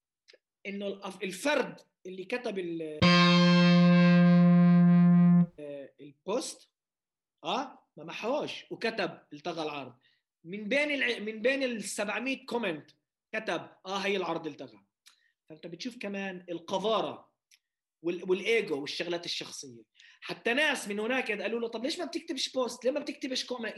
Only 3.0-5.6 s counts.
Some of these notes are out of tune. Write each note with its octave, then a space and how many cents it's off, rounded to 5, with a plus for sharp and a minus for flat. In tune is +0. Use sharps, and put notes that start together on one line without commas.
F3 +0 C5 +25